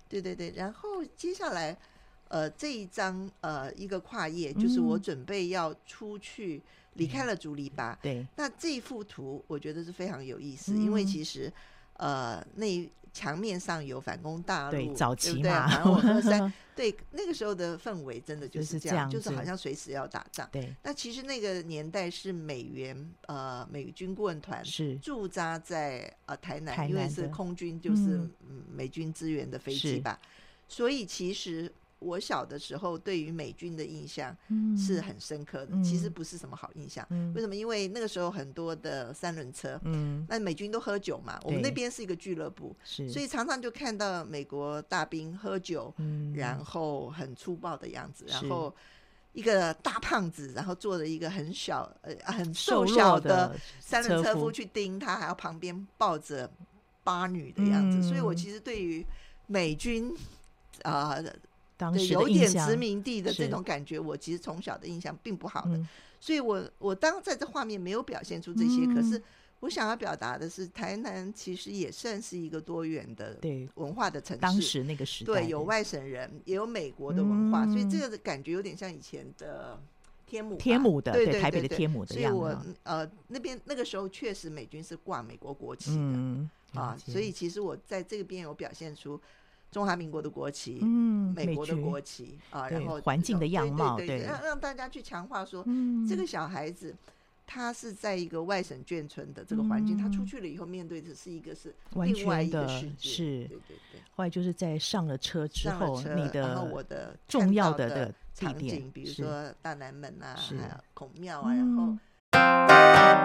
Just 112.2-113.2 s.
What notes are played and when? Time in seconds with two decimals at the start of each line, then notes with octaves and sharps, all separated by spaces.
112.33 F3 C4
112.69 D#3 D#4 F4 G4 D#5 F#5
112.94 F#3 G3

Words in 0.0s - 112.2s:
对对对。然后接下来呃这一张呃一个跨页，就是我准备要出去。离开了竹篱笆，对。那这幅图我觉得是非常有意思，嗯、因为其实，呃那。墙面上有反攻大陆，对，早期嘛，然后我说对，那个时候的氛围真的就是这样，就是，就是好像随时要打仗。对，那其实那个年代是美元呃美军顾问团是驻扎在呃台南，因为是空军，就是美军支援的飞机吧，嗯，所以其实。我小的时候，对于美军的印象是很深刻的。嗯、其实不是什么好印象。嗯、为什么？因为那个时候很多的三轮车，嗯，那美军都喝酒嘛。我们那边是一个俱乐部，是，所以常常就看到美国大兵喝酒，嗯，然后很粗暴的样子，然后一个大胖子，然后坐着一个很小呃很瘦小的三轮车夫去盯他，还要旁边抱着八女的样子。嗯、所以我其实对于美军啊。呃对，有点殖民地的这种感觉，我其实从小的印象并不好的，嗯、所以我我当在这画面没有表现出这些，嗯、可是我想要表达的是，台南其实也算是一个多元的对文化的城市。当时那个时代，对，有外省人，也有美国的文化，嗯、所以这个感觉有点像以前的天母，天母的，对，对，对，对，台北的天母的样子。所以我呃那边那个时候确实美军是挂美国国旗的、嗯、啊，所以其实我在这边有表现出。中华民国的国旗，嗯，美国的国旗啊，然后环境的样貌，对，对，对，让让大家去强化说，嗯，这个小孩子他是在一个外省眷村的这个环境，他出去了以后面对的是一个是另外一个世界，是，对对对。后来就是在上了车之后，你的然后我的重要的的场景，比如说大南门啊，还有孔庙啊，然后。